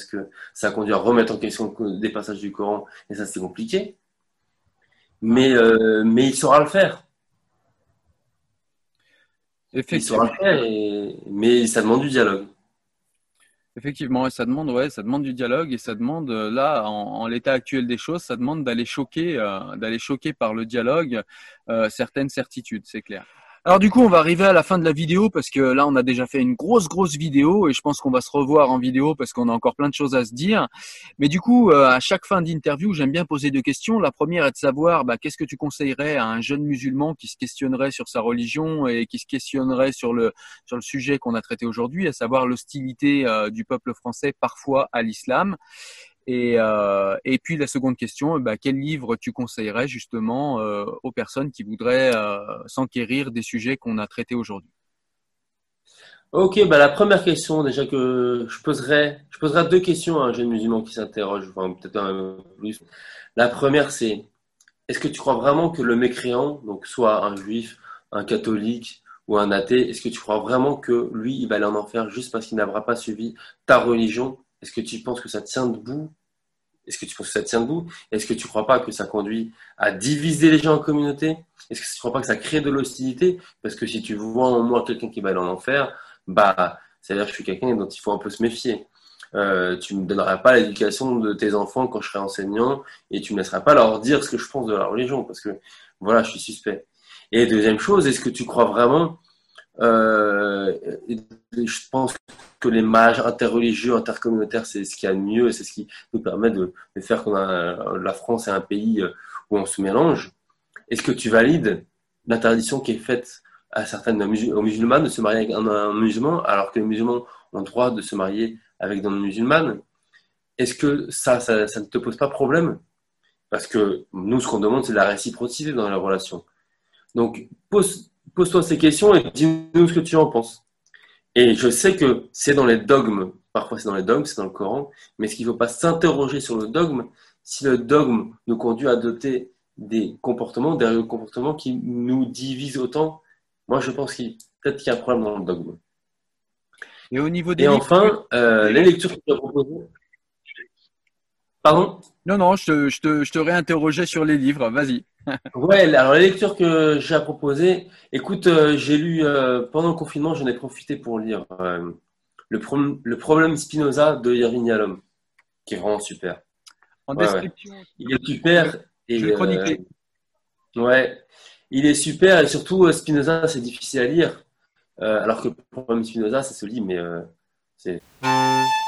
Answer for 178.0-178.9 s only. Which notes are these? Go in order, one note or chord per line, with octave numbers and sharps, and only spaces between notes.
C3 A5